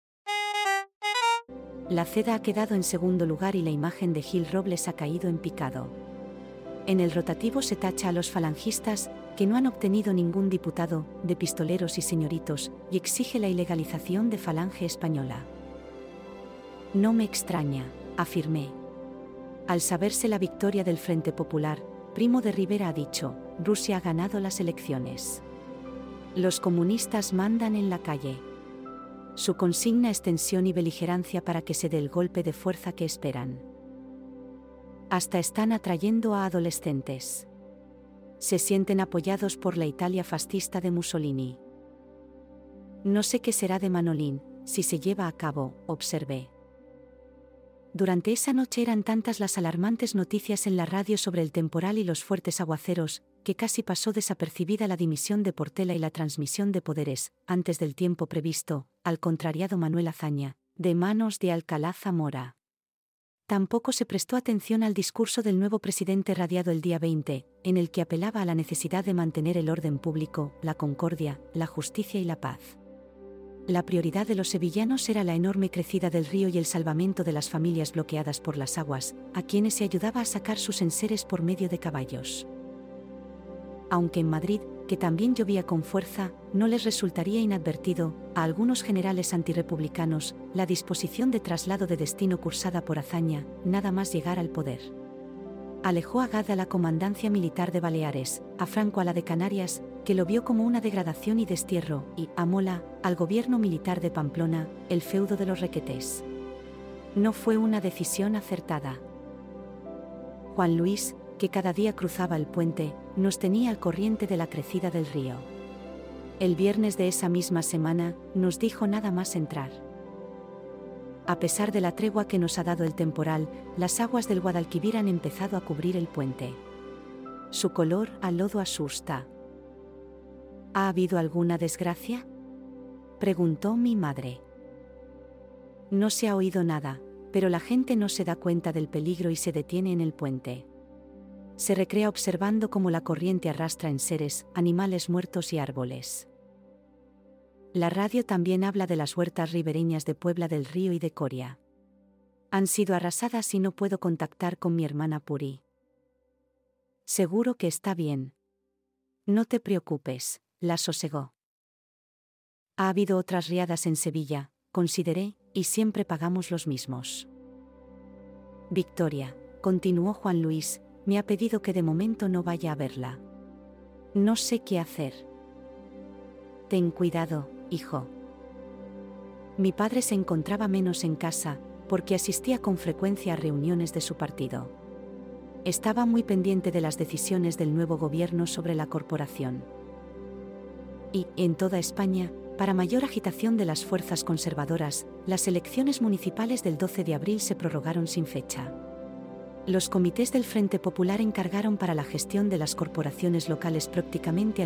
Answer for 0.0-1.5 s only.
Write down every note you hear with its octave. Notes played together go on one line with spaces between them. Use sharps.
G#4
G#4
G4
G#4
B4
A#4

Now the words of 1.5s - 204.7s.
La CEDA ha quedado en segundo lugar y la imagen de Gil Robles ha caído en picado. En el rotativo se tacha a los falangistas, que no han obtenido ningún diputado, de pistoleros y señoritos, y exige la ilegalización de Falange Española. No me extraña, afirmé. Al saberse la victoria del Frente Popular, Primo de Rivera ha dicho, Rusia ha ganado las elecciones. Los comunistas mandan en la calle. Su consigna es tensión y beligerancia para que se dé el golpe de fuerza que esperan. Hasta están atrayendo a adolescentes. Se sienten apoyados por la Italia fascista de Mussolini. No sé qué será de Manolín, si se lleva a cabo, observé. Durante esa noche eran tantas las alarmantes noticias en la radio sobre el temporal y los fuertes aguaceros, que casi pasó desapercibida la dimisión de Portela y la transmisión de poderes, antes del tiempo previsto, al contrariado Manuel Azaña, de manos de Alcalá Zamora. Tampoco se prestó atención al discurso del nuevo presidente radiado el día 20, en el que apelaba a la necesidad de mantener el orden público, la concordia, la justicia y la paz. La prioridad de los sevillanos era la enorme crecida del río y el salvamento de las familias bloqueadas por las aguas, a quienes se ayudaba a sacar sus enseres por medio de caballos. Aunque en Madrid, que también llovía con fuerza, no les resultaría inadvertido, a algunos generales antirepublicanos, la disposición de traslado de destino cursada por Azaña, nada más llegar al poder. Alejó a Gad a la comandancia militar de Baleares, a Franco a la de Canarias, que lo vio como una degradación y destierro, y, a Mola, al gobierno militar de Pamplona, el feudo de los requetés. No fue una decisión acertada. Juan Luis, que cada día cruzaba el puente, nos tenía al corriente de la crecida del río. El viernes de esa misma semana, nos dijo nada más entrar. A pesar de la tregua que nos ha dado el temporal, las aguas del Guadalquivir han empezado a cubrir el puente. Su color a lodo asusta. ¿Ha habido alguna desgracia? Preguntó mi madre. No se ha oído nada, pero la gente no se da cuenta del peligro y se detiene en el puente se recrea observando cómo la corriente arrastra en seres, animales muertos y árboles. La radio también habla de las huertas ribereñas de Puebla del Río y de Coria. Han sido arrasadas y no puedo contactar con mi hermana Puri. Seguro que está bien. No te preocupes, la sosegó. Ha habido otras riadas en Sevilla, consideré, y siempre pagamos los mismos. Victoria, continuó Juan Luis, me ha pedido que de momento no vaya a verla. No sé qué hacer. Ten cuidado, hijo. Mi padre se encontraba menos en casa, porque asistía con frecuencia a reuniones de su partido. Estaba muy pendiente de las decisiones del nuevo gobierno sobre la corporación. Y, en toda España, para mayor agitación de las fuerzas conservadoras, las elecciones municipales del 12 de abril se prorrogaron sin fecha los comités del Frente Popular encargaron para la gestión de las corporaciones locales prácticamente a